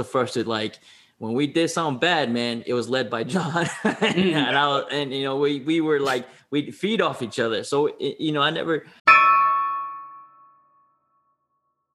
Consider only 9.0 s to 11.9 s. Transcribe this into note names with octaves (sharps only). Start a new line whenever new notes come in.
C#6 E6 A6 D7 D#7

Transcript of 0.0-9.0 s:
the first to like when we did something bad, man, it was led by John, and, I and you know we we were like we feed off each other. So it, you know I never